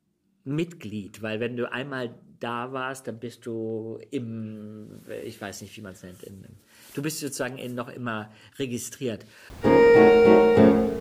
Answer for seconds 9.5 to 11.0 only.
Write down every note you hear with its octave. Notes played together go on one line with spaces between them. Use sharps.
C#3 F3 A#3 D#4 A#4
C3 F#3 A3 D#4 F#4
C3 F#3 A3 D#4 F#4
F#2 C#3 F3 A3 C#4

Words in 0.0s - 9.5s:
Mitglied, weil wenn du einmal da warst, dann bist du im, ich weiß nicht, wie man es nennt, im, im, du bist sozusagen noch immer registriert.